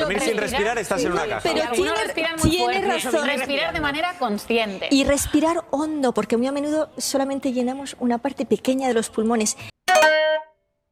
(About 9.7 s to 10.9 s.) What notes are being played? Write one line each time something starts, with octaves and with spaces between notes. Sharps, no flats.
F#4
D#5
D#4